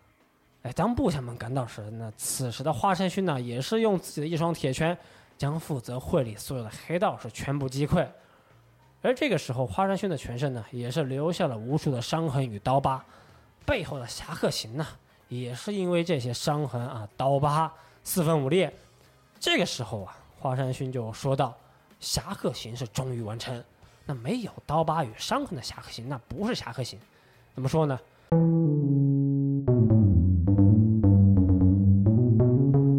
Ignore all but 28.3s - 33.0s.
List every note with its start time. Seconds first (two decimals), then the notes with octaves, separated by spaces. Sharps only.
28.32 E3
28.65 D3
28.83 C#3
29.68 B2
29.79 A2
29.90 A2
30.02 G2
30.12 E2
30.24 F#2
30.35 E2
30.48 G2
30.58 G2
30.69 A2
31.04 G2
31.37 F#2
31.49 F#2
31.61 F#2
31.72 G2
32.06 A2
32.17 B2
32.29 A2
32.40 B2
32.57 C#3
32.74 C#3